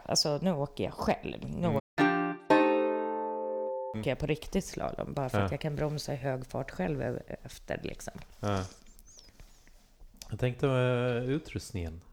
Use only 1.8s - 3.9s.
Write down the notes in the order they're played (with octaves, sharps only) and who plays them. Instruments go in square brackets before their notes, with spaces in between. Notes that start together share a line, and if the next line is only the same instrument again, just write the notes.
[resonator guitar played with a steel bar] F3 D4 G4
[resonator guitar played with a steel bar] A3 D#4 [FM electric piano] G4 C5 A5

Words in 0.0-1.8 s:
Alltså nu åker jag själv. Nu Mm.